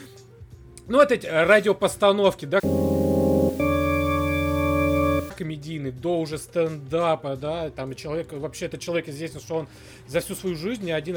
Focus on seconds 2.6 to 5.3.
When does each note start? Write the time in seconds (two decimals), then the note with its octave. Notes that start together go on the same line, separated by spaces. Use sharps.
2.63 F2 D#3 G3 G#3 C4 C#4
3.60 E2 D3 D4 C#5 D6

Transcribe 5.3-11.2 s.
комедийные, до уже стендапа, да, там человек, вообще это человек известен, что он за всю свою жизнь не один